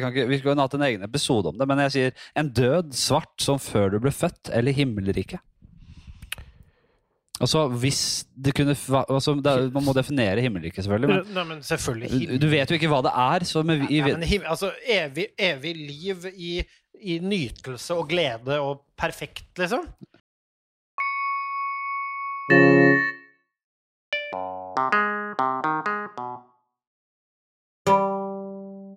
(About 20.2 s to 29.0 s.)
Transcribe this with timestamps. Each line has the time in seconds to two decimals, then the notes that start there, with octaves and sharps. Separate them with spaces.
20.98 C#6 C#7
22.50 C#3 F3 A6 A#6 E7
24.13 D5
24.33 F#2
24.77 C3
24.92 G#3
25.39 C3
25.64 D#3
25.86 G#3
26.18 B2
27.87 G3